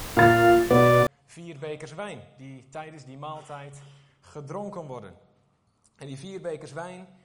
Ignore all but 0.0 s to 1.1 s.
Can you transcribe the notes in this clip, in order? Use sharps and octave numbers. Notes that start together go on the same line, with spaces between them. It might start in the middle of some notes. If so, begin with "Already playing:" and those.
A#2 F4 F5 A6
B2 B3 D5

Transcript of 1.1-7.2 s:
vier bekers wijn die tijdens die maaltijd gedronken worden. En die vier bekers wijn